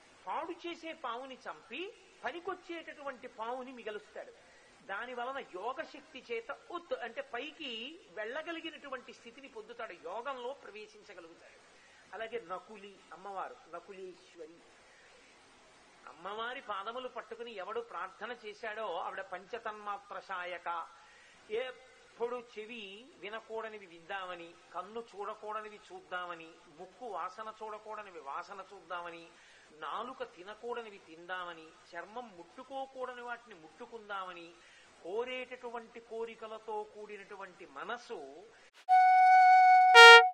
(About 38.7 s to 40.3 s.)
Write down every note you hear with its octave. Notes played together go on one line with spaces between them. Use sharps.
F#5
A#4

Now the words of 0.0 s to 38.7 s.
పాడు చేసే పావుని చంపి పనికొచ్చేటటువంటి పావుని మిగలుస్తాడు. దాని వలన యోగ శక్తి చేత ఉత్ అంటే పైకి వెళ్ళగలిగినటువంటి స్థితిని పొందుతాడు యోగంలో ప్రవేశించగలుగుతాడు. అలాగే నకులి అమ్మవారు నకులీశ్వరి. అమ్మవారి పాదములు పట్టుకుని ఎవడు ప్రార్థన చేశాడో ఆవిడ పంచతన్మాత్ర సాయక ఎప్పుడు చెవి వినకూడనివి విందామని కన్ను చూడకూడనివి చూద్దామని ముక్కు వాసన చూడకూడనివి వాసన చూద్దామని నాలుక తినకూడనివి తిందామని చర్మం ముట్టుకోకూడని వాటిని ముట్టుకుందామని కోరేటటువంటి కోరికలతో కూడినటువంటి మనసు